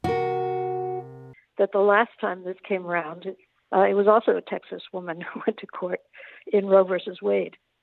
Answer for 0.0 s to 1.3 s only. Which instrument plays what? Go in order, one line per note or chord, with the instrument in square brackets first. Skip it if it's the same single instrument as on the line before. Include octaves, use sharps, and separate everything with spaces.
[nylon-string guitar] C3 A#4 [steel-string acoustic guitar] F#4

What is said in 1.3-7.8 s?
that the last time this came around, uh, it was also a Texas woman who went to court in Roe versus Wade.